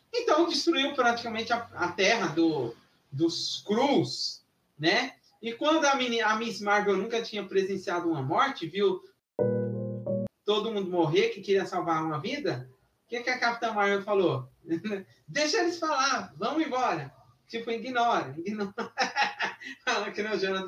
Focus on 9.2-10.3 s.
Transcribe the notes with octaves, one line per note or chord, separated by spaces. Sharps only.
A#2 G3 B4
C5
A#2 G3 C#5